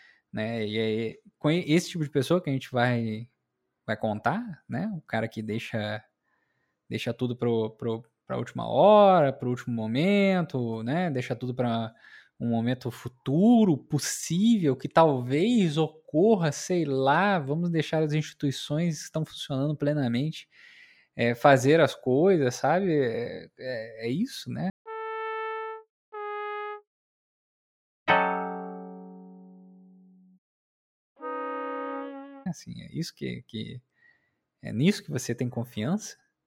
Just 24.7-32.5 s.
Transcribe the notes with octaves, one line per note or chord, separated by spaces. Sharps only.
A4
G#4
F#3 C#4 G4 A4 D#5 E5
C#4 D#4 B4